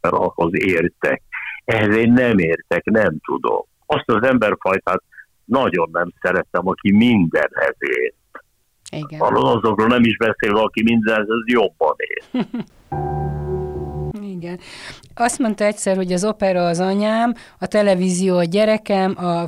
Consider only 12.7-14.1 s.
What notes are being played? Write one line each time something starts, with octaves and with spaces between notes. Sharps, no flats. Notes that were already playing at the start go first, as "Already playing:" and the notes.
D2 G5
F#3
F#3
D2